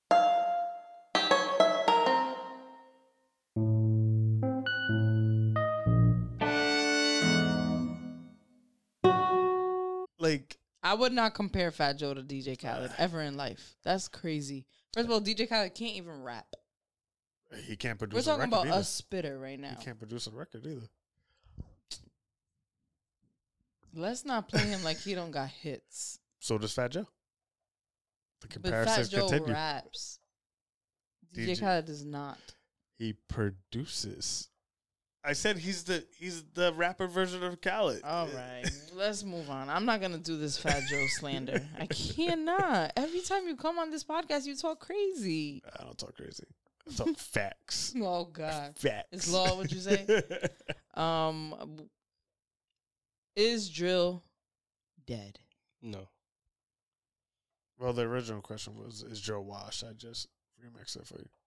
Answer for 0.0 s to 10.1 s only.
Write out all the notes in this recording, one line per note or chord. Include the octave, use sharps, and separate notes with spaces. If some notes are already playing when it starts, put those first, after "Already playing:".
F5
G4
C#5
E5
A#4
C4
A2
C4
F#6
A2
D#5
A#1
A3 D4 F#5
E2 G#2
F#4